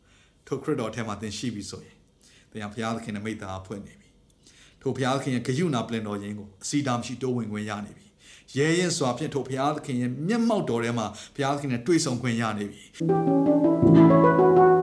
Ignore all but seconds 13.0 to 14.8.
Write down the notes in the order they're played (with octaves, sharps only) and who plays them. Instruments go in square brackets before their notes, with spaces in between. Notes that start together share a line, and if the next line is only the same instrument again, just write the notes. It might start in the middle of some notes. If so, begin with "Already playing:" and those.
Already playing: [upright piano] E3 B3 D4
[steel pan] G4
C#4
D4
E4
[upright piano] C#3 E3 A3 D4 [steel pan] F#4
[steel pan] E4
C#5
B4
F#4
F#4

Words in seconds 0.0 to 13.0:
ထိုခရစ်တော်ထဲမှာသင်ရှိပြီဆိုရင်သင်ဟာဘုရားသခင်ရဲ့မိတ္တာဖွင့်နေပြီထိုဘုရားသခင်ရဲ့ဂယုဏပလင်တော်ရင်းကိုအစီတာမရှိတိုးဝင်ခွင့်ရနေပြီရဲရင်စွာဖြင့်ထိုဘုရားသခင်ရဲ့မျက်မှောက်တော်ထဲမှာဘုရားသခင်နဲ့တွေ့ဆုံခွင့်ရနေပြီ